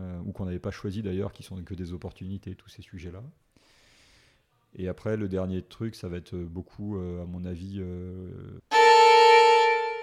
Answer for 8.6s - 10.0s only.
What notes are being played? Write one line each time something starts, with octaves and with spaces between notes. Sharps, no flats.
A4 A#4